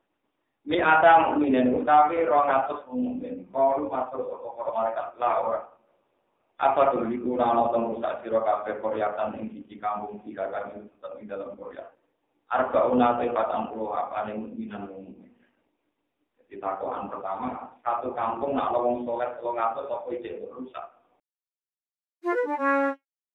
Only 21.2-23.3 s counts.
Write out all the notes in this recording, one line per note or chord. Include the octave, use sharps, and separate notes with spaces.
F4
B4
D4
C#4